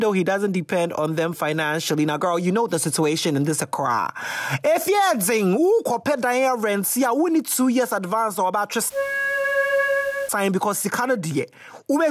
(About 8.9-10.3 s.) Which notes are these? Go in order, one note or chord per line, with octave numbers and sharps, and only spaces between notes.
C#5